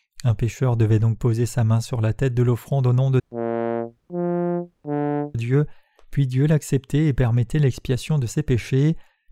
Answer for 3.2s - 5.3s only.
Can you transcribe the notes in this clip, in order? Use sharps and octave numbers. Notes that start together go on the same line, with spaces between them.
A#2
F3
D3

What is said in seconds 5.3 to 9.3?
Dieu, puis Dieu l'acceptait et permettait l'expiation de ses péchés.